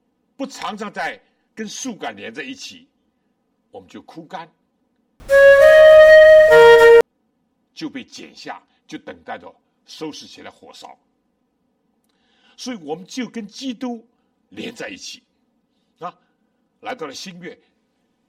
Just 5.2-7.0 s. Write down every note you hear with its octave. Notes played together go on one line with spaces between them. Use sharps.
C#5
D#5
A#4
A#4